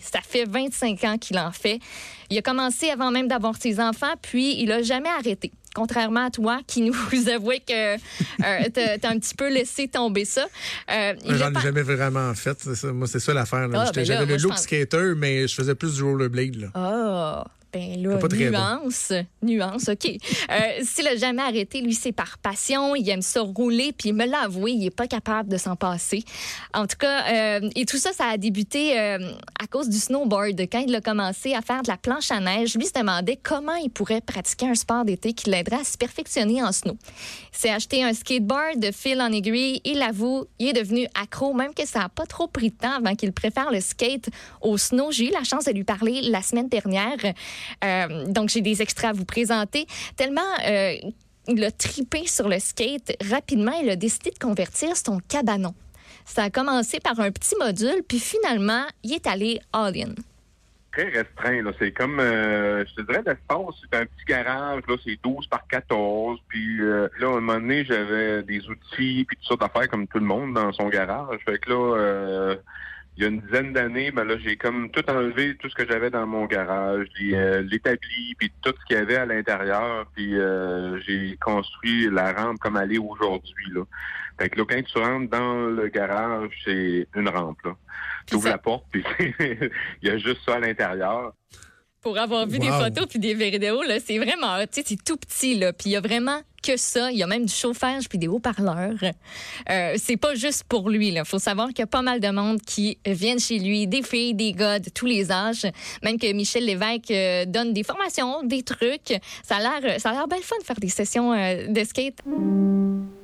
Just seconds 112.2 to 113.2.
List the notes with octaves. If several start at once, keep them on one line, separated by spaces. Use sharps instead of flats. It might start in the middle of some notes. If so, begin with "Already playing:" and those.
C#4
D#4
G3